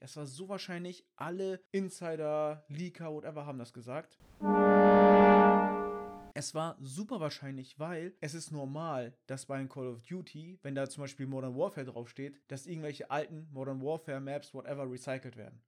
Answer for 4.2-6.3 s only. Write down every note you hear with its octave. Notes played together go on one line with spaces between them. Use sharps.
G3 G#3 A#3 D4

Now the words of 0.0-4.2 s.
Es war so wahrscheinlich, alle Insider, Leaker, whatever haben das gesagt.